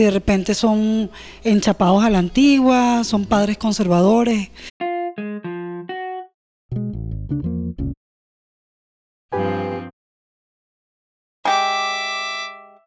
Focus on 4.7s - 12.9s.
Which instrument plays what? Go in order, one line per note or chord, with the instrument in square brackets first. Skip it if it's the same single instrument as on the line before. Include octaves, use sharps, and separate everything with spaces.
[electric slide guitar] F4
G#3
F3
F#4
[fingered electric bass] B2 G#3
A1
G#1
D2 C#3 D4
E2 F3 A#3
F1 C#2 A#2 C#4
[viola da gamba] G2 F3 C4 [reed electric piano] G4 B4 G#5
[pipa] G#3 G4 [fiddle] E5 D6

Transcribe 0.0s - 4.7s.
de repente son enchapados a la antigua, son padres conservadores.